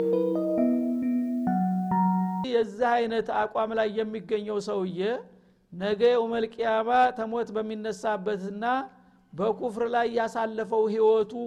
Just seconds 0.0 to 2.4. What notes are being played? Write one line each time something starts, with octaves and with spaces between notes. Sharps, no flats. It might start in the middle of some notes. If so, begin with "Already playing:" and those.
Already playing: F#3 E4 A#4
E4 B4
D#5
B3 E5
B3
F#3 F#5
F#3 A#5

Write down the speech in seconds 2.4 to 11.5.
የዚህ አይነት አቋም ላይ የሚገኘው ሰውዬ ነገ የውመልቅያማ ተሞት በሚነሳበትና በኩፍር ላይ ያሳለፈው ህይወቱ